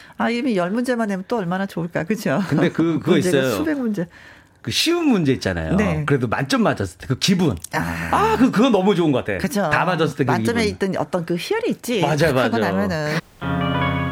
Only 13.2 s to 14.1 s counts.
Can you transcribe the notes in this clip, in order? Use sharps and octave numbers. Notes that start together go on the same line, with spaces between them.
F2 C#3 F3
D5
B4
C#5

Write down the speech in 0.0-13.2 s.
아, 이미 열 문제만 내면 또 얼마나 좋을까, 그죠? 근데 그, 그거 있어요. 수백 문제. 그 쉬운 문제 있잖아요. 네. 그래도 만점 맞았을 때 그 기분. 아, 아 그, 그거 너무 좋은 것 같아. 그죠. 다 맞았을 때 그 만점에 있던 어떤 그 희열이 있지. 맞아요, 맞아요. 하고 나면은.